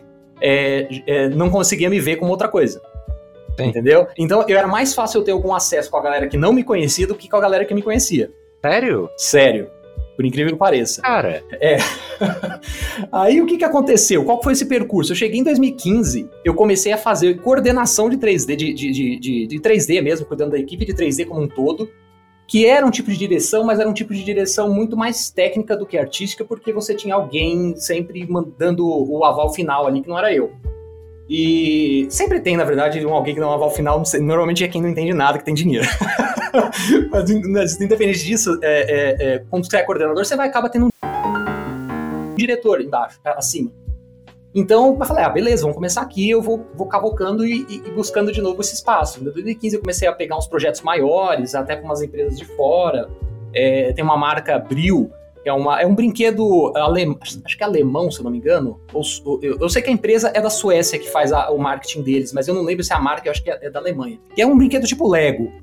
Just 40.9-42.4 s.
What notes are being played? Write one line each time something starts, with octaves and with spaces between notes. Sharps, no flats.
D2 G5
G#5
G#3 A#5
F6
D2
C3
D#2
D#3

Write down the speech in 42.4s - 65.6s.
diretor embaixo, acima. Então, eu falei, ah, beleza, vamos começar aqui, eu vou, vou cavocando e, e, buscando de novo esse espaço. Em 2015 eu comecei a pegar uns projetos maiores, até com umas empresas de fora. É, tem uma marca Bril, é, uma, é um brinquedo alemão, acho que é alemão, se eu não me engano. Ou, eu, eu, sei que a empresa é da Suécia que faz a, o marketing deles, mas eu não lembro se é a marca, eu acho que é, é, da Alemanha. Que é um brinquedo tipo Lego.